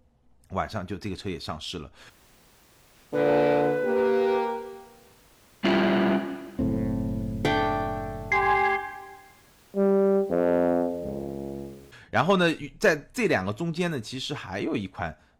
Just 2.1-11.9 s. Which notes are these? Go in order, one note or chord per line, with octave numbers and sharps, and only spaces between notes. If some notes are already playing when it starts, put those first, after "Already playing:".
A#2 D3 B4
A#3 G4
G3 C#4 E4 F4 G4
F#1 A2 C4
A3 D4 G5
G4 G#5 C6
G3
F2
C#2